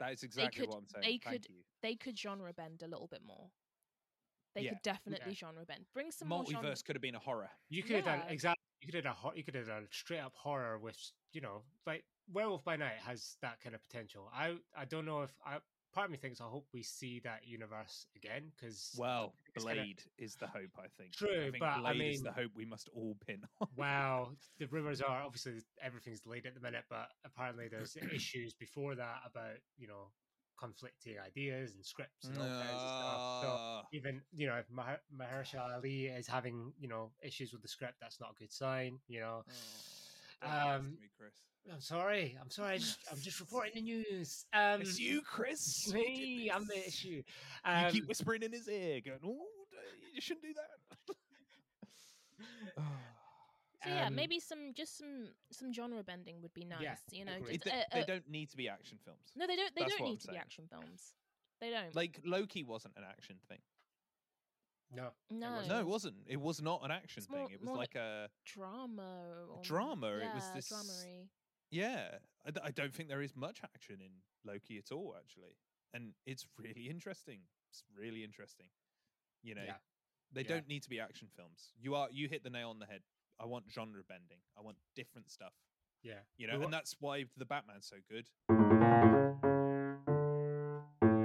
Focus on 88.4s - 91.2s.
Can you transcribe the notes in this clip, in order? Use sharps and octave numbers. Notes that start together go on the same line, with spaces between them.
A2
G#2
A2
A#2
A#2
A2
C#3
C#3
D3
A2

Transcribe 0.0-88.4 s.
that is exactly could- what I'm saying. they Thank could- you. they could genre bend a little bit more they Yeah. could definitely Yeah. genre bend bring some more genre Multiverse could have been a horror. You could have done exactly. You could have done a hor- you could have done straight up horror with you know like Werewolf by Night has that kind of potential. I I don't know if I part of me thinks I hope we see that universe again because Well, kinda- Blade is the hope, I think. True, I think but I Blade is the hope we must all pin on. Wow, the rumors are obviously everything's delayed at the minute, but apparently there's issues before that about you know conflicting ideas and scripts and all kinds of stuff. So Ah, even you know if Maher- Mahershala Ali is having you know issues with the script, that's not a good sign. You know, ask Um, me, Chris. I'm sorry, I'm sorry, I just, I'm just reporting the news. Um, It's you, Chris. it's You me, I'm the this. issue. You Um, keep whispering in his ear, going, "Oh, you shouldn't do that." so yeah um, maybe some just some some genre bending would be nice Yeah, you know just It- a- they don't need to be action films. no they don't they That's don't need I'm to be action films they don't Like Loki wasn't an action thing. No, no wasn't. No, it wasn't. It was not an action It's thing. more- it was more like a drama or drama, it was yeah, this- dramery. Yeah, I don't think there is much action in Loki at all, actually, and it's really interesting. It's really interesting. You know, Yeah. they Yeah. don't need to be action films. You are you hit the nail on the head. I want genre bending. I want different stuff. yeah, You know, wa- and that's why the Batman's so good.